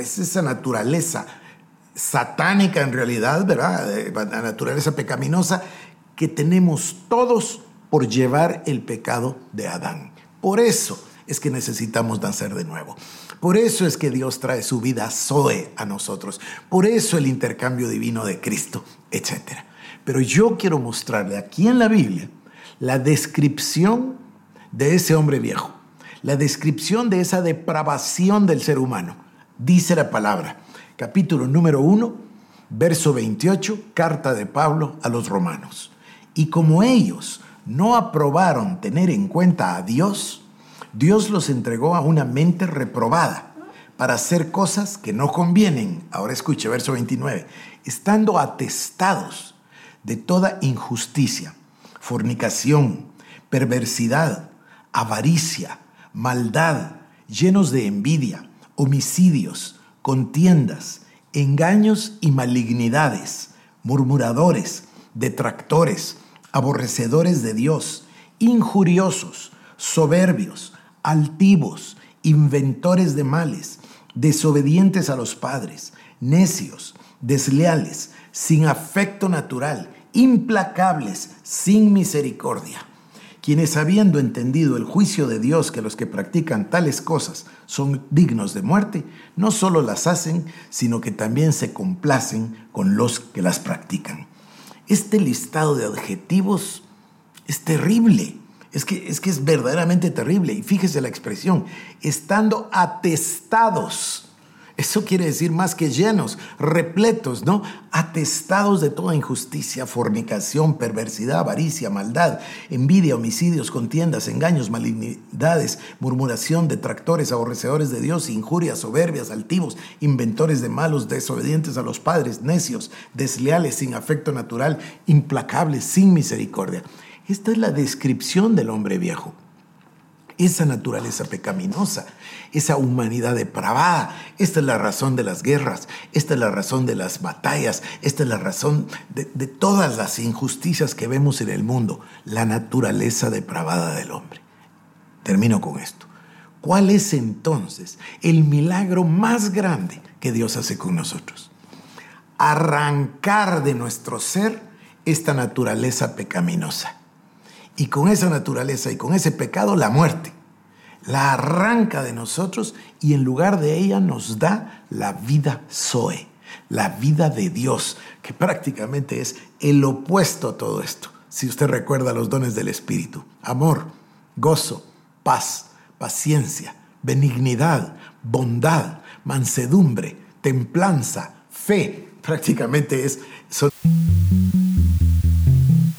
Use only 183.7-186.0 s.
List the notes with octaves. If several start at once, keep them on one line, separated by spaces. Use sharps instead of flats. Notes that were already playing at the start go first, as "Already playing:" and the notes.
E3
F#2
F#3
F#3
E2
E2
E2
C3
E3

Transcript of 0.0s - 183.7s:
Es esa naturaleza satánica en realidad, ¿verdad? La naturaleza pecaminosa que tenemos todos por llevar el pecado de Adán. Por eso es que necesitamos nacer de nuevo. Por eso es que Dios trae su vida Zoe a nosotros. Por eso el intercambio divino de Cristo, etc. Pero yo quiero mostrarle aquí en la Biblia la descripción de ese hombre viejo, la descripción de esa depravación del ser humano. Dice la palabra, capítulo número 1, verso 28, carta de Pablo a los romanos. Y como ellos no aprobaron tener en cuenta a Dios, Dios los entregó a una mente reprobada para hacer cosas que no convienen. Ahora escuche, verso 29, estando atestados de toda injusticia, fornicación, perversidad, avaricia, maldad, llenos de envidia, homicidios, contiendas, engaños y malignidades, murmuradores, detractores, aborrecedores de Dios, injuriosos, soberbios, altivos, inventores de males, desobedientes a los padres, necios, desleales, sin afecto natural, implacables, sin misericordia quienes habiendo entendido el juicio de Dios que los que practican tales cosas son dignos de muerte, no solo las hacen, sino que también se complacen con los que las practican. Este listado de adjetivos es terrible. Es que, es que es verdaderamente terrible. Y fíjese la expresión, estando atestados eso quiere decir más que llenos, repletos, ¿no? Atestados de toda injusticia, fornicación, perversidad, avaricia, maldad, envidia, homicidios, contiendas, engaños, malignidades, murmuración, detractores, aborrecedores de Dios, injurias, soberbias, altivos, inventores de malos, desobedientes a los padres, necios, desleales, sin afecto natural, implacables, sin misericordia. Esta es la descripción del hombre viejo esa naturaleza pecaminosa, esa humanidad depravada. Esta es la razón de las guerras, esta es la razón de las batallas, esta es la razón de, todas las injusticias que vemos en el mundo, la naturaleza depravada del hombre. Termino con esto. ¿Cuál es entonces el milagro más grande que Dios hace con nosotros? Arrancar de nuestro ser esta naturaleza pecaminosa y con esa naturaleza y con ese pecado la muerte. La arranca de nosotros y en lugar de ella nos da la vida Zoe, la vida de Dios, que prácticamente es el opuesto a todo esto. Si usted recuerda los dones del Espíritu, amor, gozo, paz, paciencia, benignidad, bondad, mansedumbre, templanza, fe, prácticamente es, son